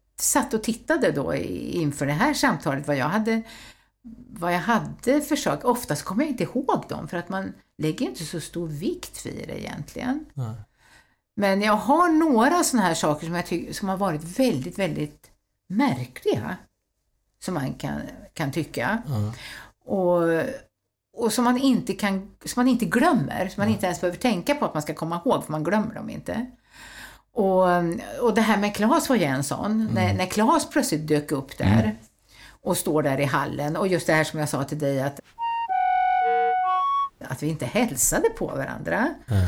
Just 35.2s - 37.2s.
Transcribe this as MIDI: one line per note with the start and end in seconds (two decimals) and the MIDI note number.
35.39 35.65 82
35.70 36.79 78
35.70 36.23 79
36.24 36.49 70
36.65 37.04 85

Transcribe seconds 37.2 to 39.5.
att vi inte hälsade på varandra.